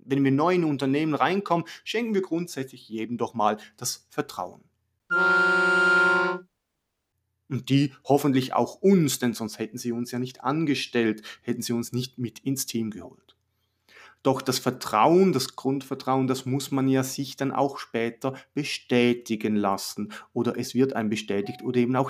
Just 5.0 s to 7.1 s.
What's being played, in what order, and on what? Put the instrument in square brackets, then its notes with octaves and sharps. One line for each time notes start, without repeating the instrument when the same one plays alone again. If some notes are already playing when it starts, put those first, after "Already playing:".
[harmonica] F3 F#3 F6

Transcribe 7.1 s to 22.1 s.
Und die hoffentlich auch uns, denn sonst hätten sie uns ja nicht angestellt, hätten sie uns nicht mit ins Team geholt. Doch das Vertrauen, das Grundvertrauen, das muss man ja sich dann auch später bestätigen lassen. Oder es wird einem bestätigt oder eben auch